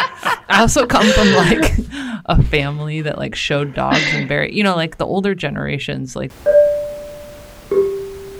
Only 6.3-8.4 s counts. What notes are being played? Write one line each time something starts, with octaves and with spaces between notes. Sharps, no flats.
D5
G4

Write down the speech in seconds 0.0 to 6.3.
I also come from like a family that like showed dogs and very, you know, like the older generations like